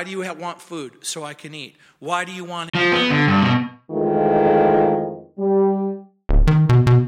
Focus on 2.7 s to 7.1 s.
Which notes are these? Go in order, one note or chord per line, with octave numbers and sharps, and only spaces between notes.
F3
B3
D3
G2
B2
F2 D#3 E3 G#3 A3 F4
G3
D1
D#3
B2
B2